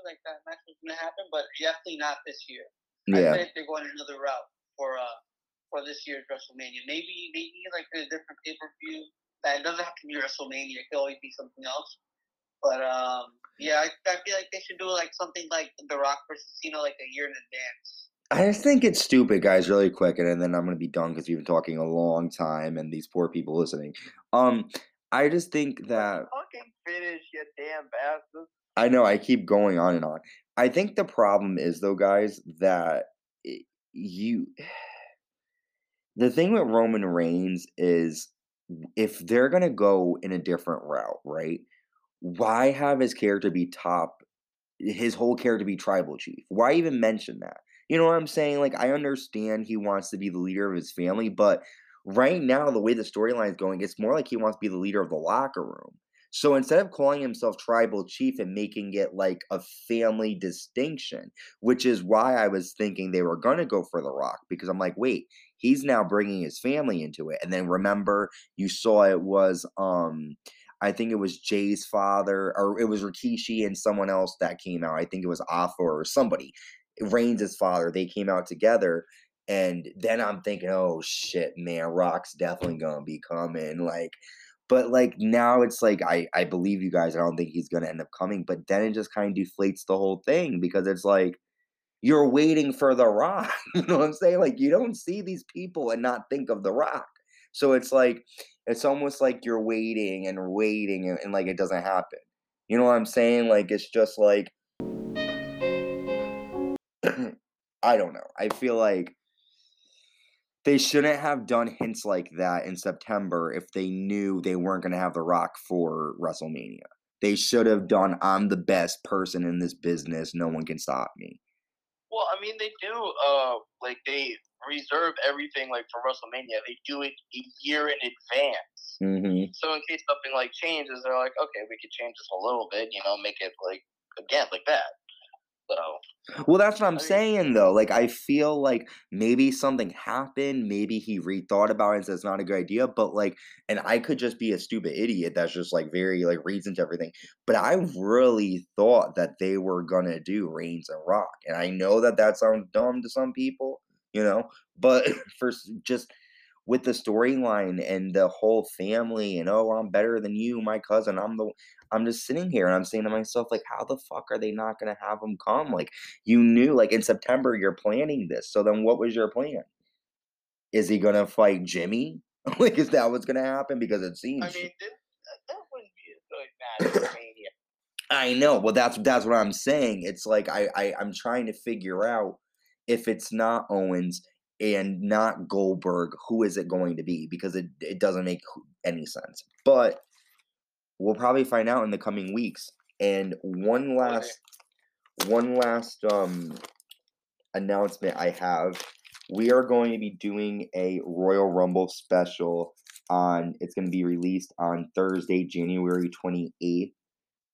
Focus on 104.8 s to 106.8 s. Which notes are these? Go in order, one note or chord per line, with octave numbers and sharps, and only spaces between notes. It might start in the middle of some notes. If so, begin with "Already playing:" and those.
Already playing: C#3 F#3 A3 C4 D#4
C#3 D#5
F#3 C#4 F#4 C5
G#3 C5
C#4 F#4